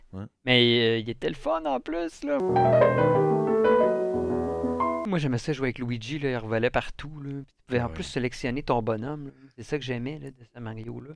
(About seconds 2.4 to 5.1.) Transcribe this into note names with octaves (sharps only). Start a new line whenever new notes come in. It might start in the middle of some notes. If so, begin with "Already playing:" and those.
Already playing: F#3
E1
G5
E1 E5
D#5
E1 C5
D#3 B4
D#3 G4
A3
A3 A4
D#2 B4
F#3 D#5
F#3
E2
E2
B3
B3
E4 C6